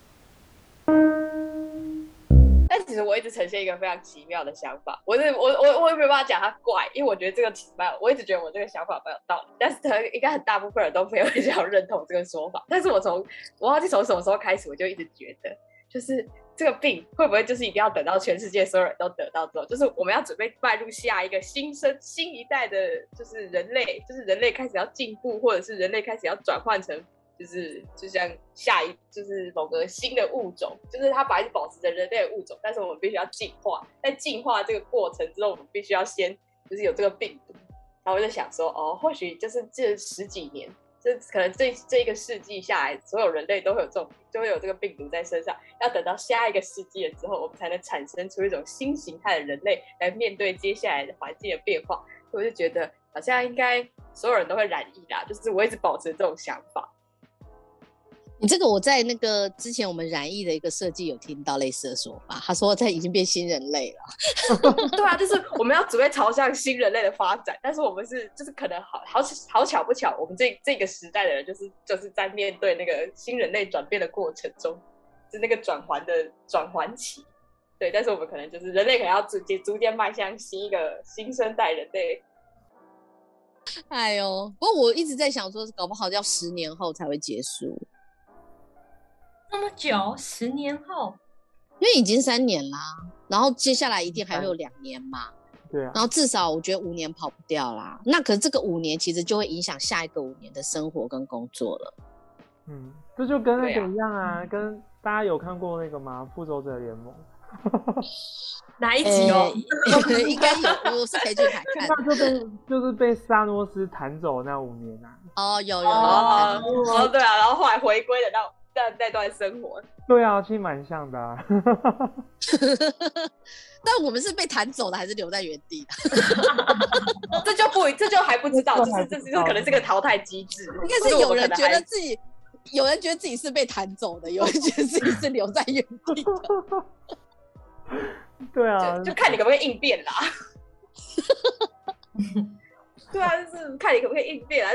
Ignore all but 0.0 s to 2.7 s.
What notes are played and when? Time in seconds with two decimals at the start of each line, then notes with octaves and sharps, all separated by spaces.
0.88 D#4
2.31 C2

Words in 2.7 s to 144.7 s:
但其实我一直呈现一个非常奇妙的想法，我是我我我也没办法讲它怪，因为我觉得这个奇妙，我一直觉得我这个想法蛮有道理，但是可能应该很大部分人都没有比较认同这个说法。但是我从我忘记从什么时候开始，我就一直觉得，就是这个病会不会就是一定要等到全世界所有人都得到之后，就是我们要准备迈入下一个新生新一代的，就是人类，就是人类开始要进步，或者是人类开始要转换成。就是就像下一就是某个新的物种，就是它本来是保持着人类的物种，但是我们必须要进化。在进化这个过程之中，我们必须要先就是有这个病毒。然后我就想说，哦，或许就是这十几年，这可能这这一个世纪下来，所有人类都会有这种，就会有这个病毒在身上。要等到下一个世纪了之后，我们才能产生出一种新形态的人类来面对接下来的环境的变化。我就觉得好像应该所有人都会染疫啦，就是我一直保持这种想法。你这个我在那个之前我们染艺的一个设计有听到类似的说法，他说他已经变新人类了。对啊，就是我们要准备朝向新人类的发展，但是我们是就是可能好好好巧不巧，我们这这个时代的人就是就是在面对那个新人类转变的过程中，是那个转环的转环期。对，但是我们可能就是人类可能要逐渐逐渐迈向新一个新生代人类。哎呦，不过我一直在想说，搞不好要十年后才会结束。那么久，十年后，因为已经三年啦，然后接下来一定还会有两年嘛，对啊，然后至少我觉得五年跑不掉啦。那可是这个五年其实就会影响下一个五年的生活跟工作了。嗯，这就跟那个一样啊，跟大家有看过那个吗？复仇者联盟，哪一集哦？呃 应该有，我是可以去看看。那就被就是被萨诺斯弹走那五年啊。哦，有有哦，对啊，然后后来回归的那那那段生活，对啊，其实蛮像的、啊。但我们是被弹走的，还是留在原地的？这就不这就还不知道，这就是这还不知道这可能是个淘汰机制，应该是有人觉得自己，有人觉得自己是被弹走的，有人觉得自己是留在原地的。对啊，就就看你可不可以应变啦。对啊，就是看你可不可以应变啊。